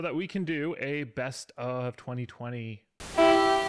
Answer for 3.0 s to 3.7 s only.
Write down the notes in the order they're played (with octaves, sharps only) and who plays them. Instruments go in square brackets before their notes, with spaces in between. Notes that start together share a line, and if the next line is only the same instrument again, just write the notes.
[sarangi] E4 [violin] G4